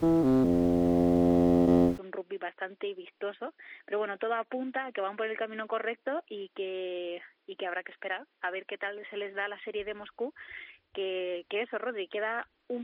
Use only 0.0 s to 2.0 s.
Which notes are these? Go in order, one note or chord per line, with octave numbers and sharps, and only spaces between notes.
E3
C3
F2
F2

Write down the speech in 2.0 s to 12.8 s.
un rugby bastante vistoso, pero bueno, todo apunta a que van por el camino correcto y que y que habrá que esperar a ver qué tal se les da la serie de Moscú que, eso, Rodri, queda un